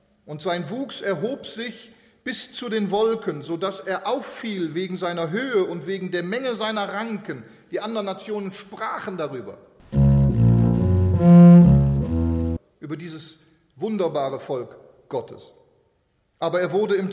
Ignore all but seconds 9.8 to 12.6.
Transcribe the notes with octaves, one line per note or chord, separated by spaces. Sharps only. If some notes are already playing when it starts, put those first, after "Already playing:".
C#2
A#1
F#2
F3
C#2
E2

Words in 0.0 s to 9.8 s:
Und sein Wuchs erhob sich bis zu den Wolken, so dass er auffiel wegen seiner Höhe und wegen der Menge seiner Ranken. Die anderen Nationen sprachen darüber,